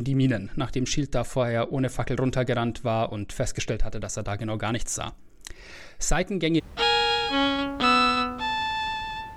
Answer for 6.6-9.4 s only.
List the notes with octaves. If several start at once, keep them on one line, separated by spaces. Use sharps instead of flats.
A#4 G#5
C#4
B3 E6
A5